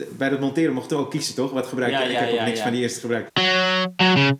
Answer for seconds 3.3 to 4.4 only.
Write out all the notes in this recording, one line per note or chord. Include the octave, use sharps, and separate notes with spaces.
F#3
F#3
C#3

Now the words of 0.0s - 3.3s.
bij het monteren mochten we ook kiezen, toch? Wat gebruik je? Ja, ik ja, heb ook niks van die eerste gebruikt.